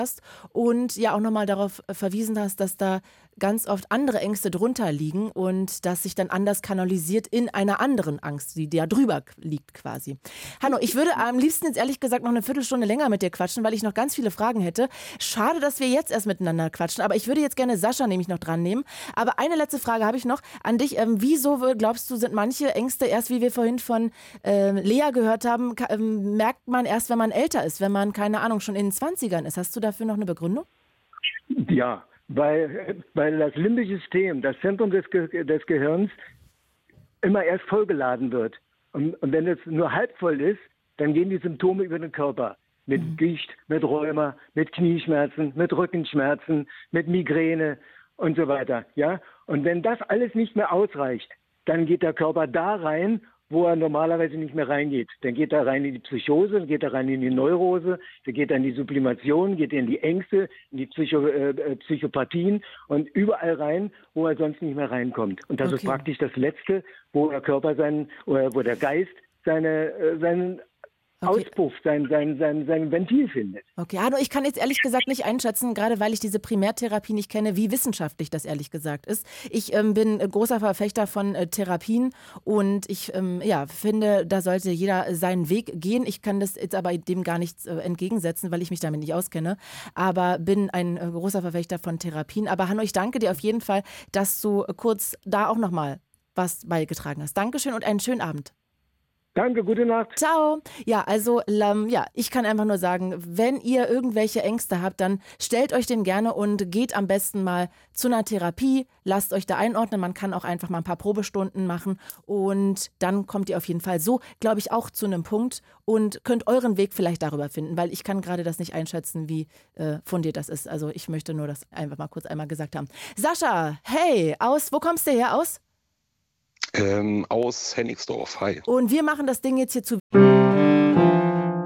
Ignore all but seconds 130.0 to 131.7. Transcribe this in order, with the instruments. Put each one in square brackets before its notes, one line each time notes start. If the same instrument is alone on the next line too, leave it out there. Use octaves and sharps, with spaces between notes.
[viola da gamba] C3 [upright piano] G3
[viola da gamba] D3
[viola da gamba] E3 [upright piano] F3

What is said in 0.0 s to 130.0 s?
hast und ja auch nochmal darauf äh, verwiesen hast, dass da ganz oft andere Ängste drunter liegen und das sich dann anders kanalisiert in einer anderen Angst, die da drüber liegt quasi. Hanno, ich würde am liebsten jetzt ehrlich gesagt noch eine Viertelstunde länger mit dir quatschen, weil ich noch ganz viele Fragen hätte. Schade, dass wir jetzt erst miteinander quatschen, aber ich würde jetzt gerne Sascha nämlich noch dran nehmen. Aber eine letzte Frage habe ich noch an dich. Ähm, wieso glaubst du, sind manche Ängste erst, wie wir vorhin von ähm, Lea gehört haben, ähm, merkt man erst, wenn man älter ist, wenn man, keine Ahnung, schon in den 20ern ist? Hast du dafür noch eine Begründung? Ja, weil, weil das limbische System, das Zentrum des, Ge des Gehirns, immer erst vollgeladen wird. Und, und wenn es nur halb voll ist, dann gehen die Symptome über den Körper. Mit Gicht, mit Rheuma, mit Knieschmerzen, mit Rückenschmerzen, mit Migräne und so weiter. Ja? Und wenn das alles nicht mehr ausreicht, dann geht der Körper da rein, wo er normalerweise nicht mehr reingeht. Dann geht er rein in die Psychose, dann geht er rein in die Neurose, dann geht er in die Sublimation, geht er in die Ängste, in die Psycho, äh, äh Psychopathien und überall rein, wo er sonst nicht mehr reinkommt. Und das okay. ist praktisch das Letzte, wo der Körper sein, wo der Geist seine, äh, seinen okay. Auspuff, sein, sein, sein, sein Ventil findet. Okay, Hanno, ich kann jetzt ehrlich gesagt nicht einschätzen, gerade weil ich diese Primärtherapie nicht kenne, wie wissenschaftlich das ehrlich gesagt ist. Ich ähm, bin großer Verfechter von äh, Therapien und ich ähm, ja, finde, da sollte jeder seinen Weg gehen. Ich kann das jetzt aber dem gar nichts äh, entgegensetzen, weil ich mich damit nicht auskenne, aber bin ein äh, großer Verfechter von Therapien. Aber Hanno, ich danke dir auf jeden Fall, dass du kurz da auch nochmal was beigetragen hast. Dankeschön und einen schönen Abend. Danke, gute Nacht. Ciao. Ja, also ähm, ja, ich kann einfach nur sagen, wenn ihr irgendwelche Ängste habt, dann stellt euch den gerne und geht am besten mal zu einer Therapie, lasst euch da einordnen. Man kann auch einfach mal ein paar Probestunden machen und dann kommt ihr auf jeden Fall so, glaube ich, auch zu einem Punkt und könnt euren Weg vielleicht darüber finden, weil ich kann gerade das nicht einschätzen, wie äh, fundiert das ist. Also ich möchte nur das einfach mal kurz einmal gesagt haben. Sascha, hey, aus, wo kommst du her aus? Ähm, aus Hennigsdorf. Hi. Und wir machen das Ding jetzt hier zu.